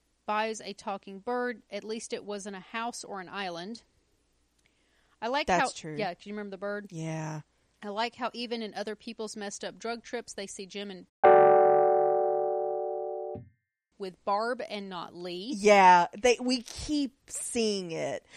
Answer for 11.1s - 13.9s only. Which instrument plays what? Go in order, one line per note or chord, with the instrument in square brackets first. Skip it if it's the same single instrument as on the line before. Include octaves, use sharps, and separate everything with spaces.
[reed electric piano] F#4 A4 D5 F#5 G5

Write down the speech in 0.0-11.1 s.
buys a talking bird. At least it wasn't a house or an island. I like That's how. true. Yeah, can you remember the bird? Yeah. I like how even in other people's messed up drug trips, they see Jim and,